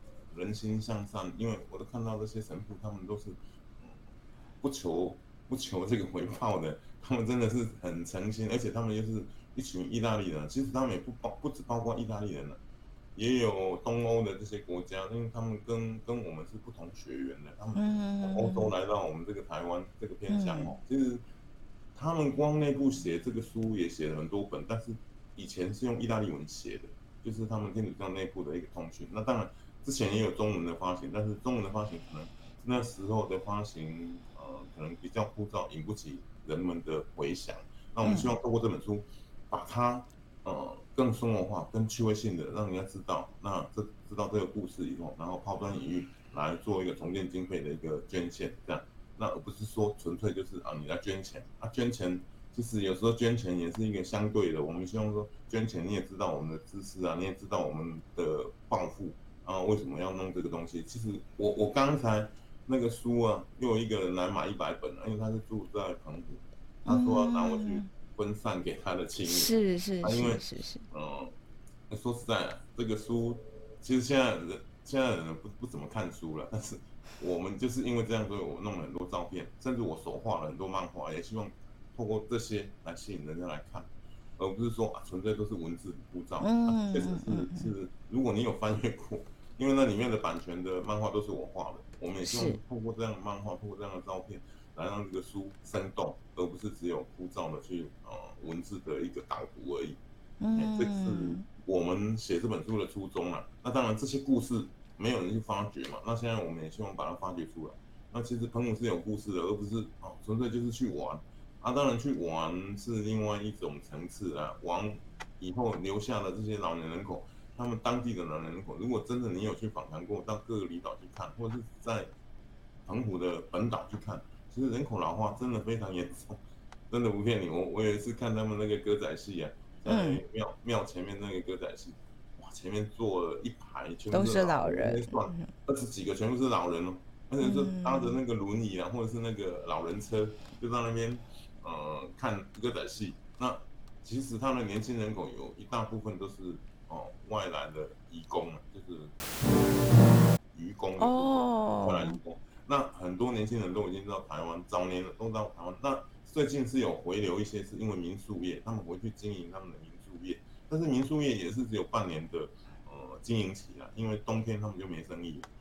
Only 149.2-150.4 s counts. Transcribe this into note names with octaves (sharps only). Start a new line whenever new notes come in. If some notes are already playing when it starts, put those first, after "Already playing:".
A#1 B2 D3 G3
A#2 D#3 E3 F#3 G3